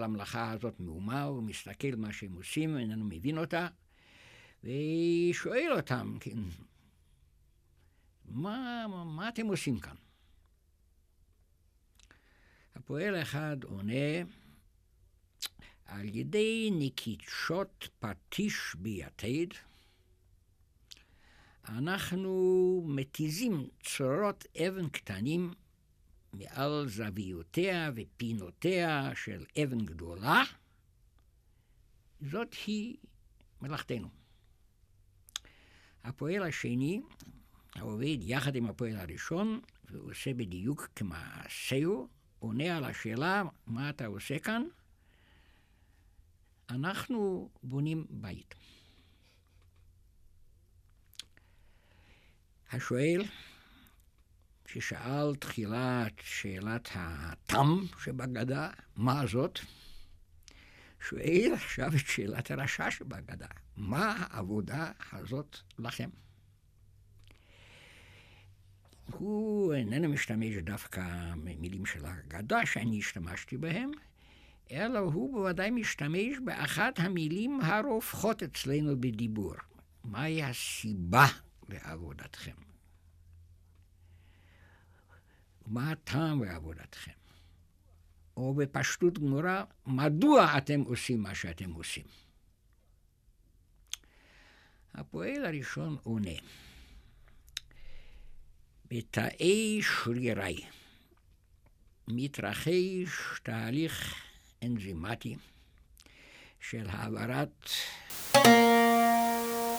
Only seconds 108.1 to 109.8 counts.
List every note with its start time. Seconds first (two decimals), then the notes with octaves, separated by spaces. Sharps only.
108.34 C#4
108.45 A#3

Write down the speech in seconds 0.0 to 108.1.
המלאכה הזאת מאומה, הוא מסתכל מה שהם עושים, איננו מבין אותה, ושואל אותם, כן, מה, מה אתם עושים כאן? הפועל אחד עונה, על ידי נקישות פטיש ביתד, אנחנו מתיזים צורות אבן קטנים מעל זוויותיה ופינותיה של אבן גדולה. זאת היא מלאכתנו. הפועל השני, העובד יחד עם הפועל הראשון, ועושה בדיוק כמעשהו, עונה על השאלה, מה אתה עושה כאן? אנחנו בונים בית. השואל, ששאל תחילת שאלת התם שבגדה, מה זאת? שואל עכשיו את שאלת הרשע שבגדה, מה העבודה הזאת לכם? הוא איננו משתמש דווקא במילים של הגדה שאני השתמשתי בהם, אלא הוא בוודאי משתמש באחת המילים הרווחות אצלנו בדיבור. מהי הסיבה לעבודתכם? מה הטעם בעבודתכם? או בפשטות גמורה, מדוע אתם עושים מה שאתם עושים? הפועל הראשון עונה, בתאי שרירי מתרחש תהליך אנזימטי של העברת